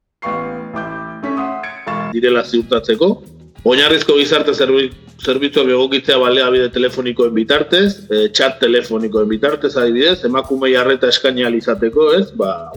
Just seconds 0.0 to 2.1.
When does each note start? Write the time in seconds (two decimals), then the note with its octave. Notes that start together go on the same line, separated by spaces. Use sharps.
0.22 A1 B3 F5 C#6 C7
0.74 A1 E4 D6 G6
1.23 A3 C#4 B6
1.37 E5 F#5 C6 D#6
1.63 G#6 A6 C#7 D7
1.86 E1 F5 C#6 A6 E7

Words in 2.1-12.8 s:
direla ziurtatzeko. Oinarrizko gizarte zerbitzuak egokitzea balea bide telefonikoen bitartez, e, chat telefonikoen bitartez adibidez, emakumei harreta eskaini izateko, ez? Ba,